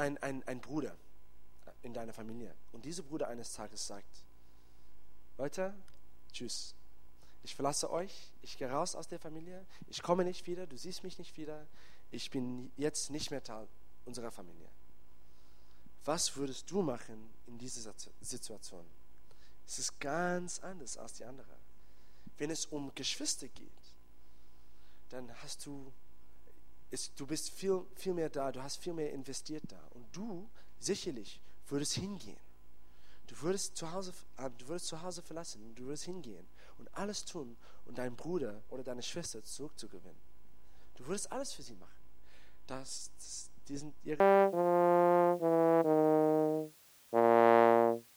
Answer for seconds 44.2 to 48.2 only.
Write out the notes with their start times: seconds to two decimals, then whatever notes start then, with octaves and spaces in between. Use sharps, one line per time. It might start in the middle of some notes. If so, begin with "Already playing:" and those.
Already playing: G3
44.54 F3
45.41 E3
45.85 D#3
47.14 A#2